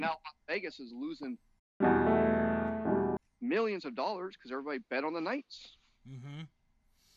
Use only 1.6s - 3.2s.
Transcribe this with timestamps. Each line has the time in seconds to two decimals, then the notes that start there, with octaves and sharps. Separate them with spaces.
1.80 E2 B2 G3
2.06 A3
2.85 E2 B2 G3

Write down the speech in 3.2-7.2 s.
millions of dollars because everybody bet on the Knights. mm-hmm